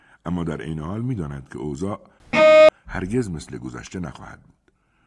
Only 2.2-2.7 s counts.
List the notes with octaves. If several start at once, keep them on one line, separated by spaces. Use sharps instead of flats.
D#4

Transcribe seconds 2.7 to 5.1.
هرگز مثل گذشته نخواهد بود.